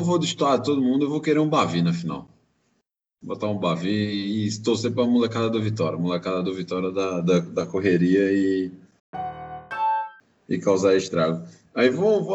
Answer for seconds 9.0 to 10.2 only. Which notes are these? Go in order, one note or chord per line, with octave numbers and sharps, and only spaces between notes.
D#1 F#5
C#5 A5 E6 G6